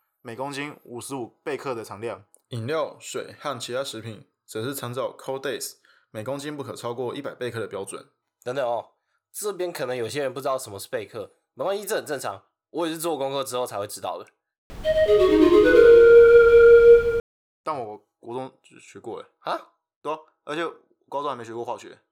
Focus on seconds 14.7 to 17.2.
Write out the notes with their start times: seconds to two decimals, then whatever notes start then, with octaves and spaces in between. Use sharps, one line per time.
14.84 D#5
14.95 D#5
15.07 G#4
15.19 F#4
15.30 D#4
15.41 F4
15.52 G#4
15.64 B4
15.75 A#4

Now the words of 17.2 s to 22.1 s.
但我国中学过诶，啊，对，而且高中还没学过化学。